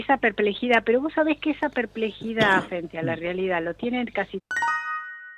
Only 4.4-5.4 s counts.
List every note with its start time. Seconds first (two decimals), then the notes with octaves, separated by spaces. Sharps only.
4.51 F#6
4.57 A#6
4.62 A#5
4.68 D#6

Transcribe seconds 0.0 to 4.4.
esa perplejidad, pero vos sabés que esa perplejidad frente a la realidad lo tienen casi